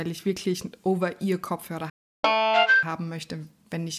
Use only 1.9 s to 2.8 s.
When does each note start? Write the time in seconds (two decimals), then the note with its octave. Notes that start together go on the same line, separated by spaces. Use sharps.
2.24 A3
2.54 F5
2.68 G6